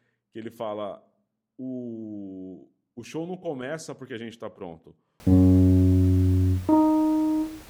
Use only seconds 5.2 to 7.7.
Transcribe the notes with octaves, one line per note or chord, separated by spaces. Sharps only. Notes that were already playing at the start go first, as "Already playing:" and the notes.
F#2
D#4